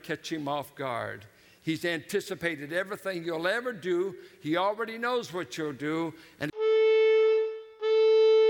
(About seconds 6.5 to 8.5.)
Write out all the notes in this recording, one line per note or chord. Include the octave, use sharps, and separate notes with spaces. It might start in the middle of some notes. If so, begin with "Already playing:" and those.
A4
A4